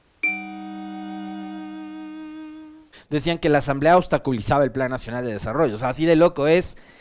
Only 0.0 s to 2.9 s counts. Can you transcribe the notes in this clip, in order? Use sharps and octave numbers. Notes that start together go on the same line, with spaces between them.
G3 D#4 F#5 D7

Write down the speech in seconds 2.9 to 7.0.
decían que la Asamblea obstaculizaba el Plan Nacional de Desarrollo. O sea, así de loco es